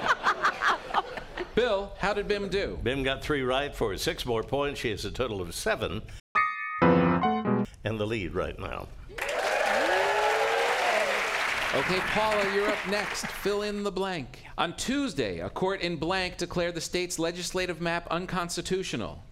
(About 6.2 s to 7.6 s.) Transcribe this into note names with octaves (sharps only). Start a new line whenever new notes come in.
D6 D#6 A6 A#6 C7 C#7
G1 E2 F3 C4 B4 E6
A3 F#5 C6
B2 G3 G#3